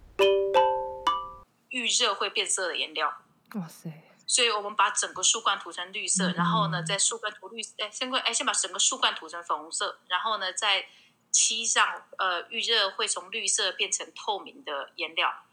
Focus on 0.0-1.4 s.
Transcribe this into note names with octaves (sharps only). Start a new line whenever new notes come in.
G4 D5 B5 D#7 G7
C5 A5 B5
B5 D6